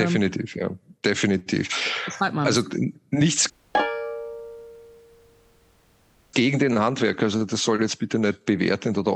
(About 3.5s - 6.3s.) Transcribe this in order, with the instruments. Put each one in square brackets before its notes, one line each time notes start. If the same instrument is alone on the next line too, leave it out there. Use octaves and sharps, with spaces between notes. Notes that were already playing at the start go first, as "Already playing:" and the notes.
[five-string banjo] A#4 D5 G#5